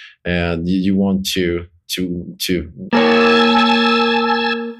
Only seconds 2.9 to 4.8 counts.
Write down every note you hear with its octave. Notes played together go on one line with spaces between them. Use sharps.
A#3 A#4 C#5 G#5 A5 E6